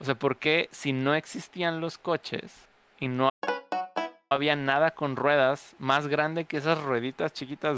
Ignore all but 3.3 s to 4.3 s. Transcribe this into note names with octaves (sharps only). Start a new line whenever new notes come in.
C#5
C#4 B4
F#3 F#4
B3 E4